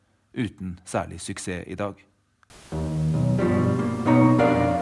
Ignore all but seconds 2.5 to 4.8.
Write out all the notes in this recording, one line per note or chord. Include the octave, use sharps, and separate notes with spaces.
D#2
B1
G2 B2 F3 G3
A#3
B2 B3 D#4 C#5 A#5
F2 D4 A#4 D5 F5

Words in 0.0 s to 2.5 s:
Uten særlig suksess i dag.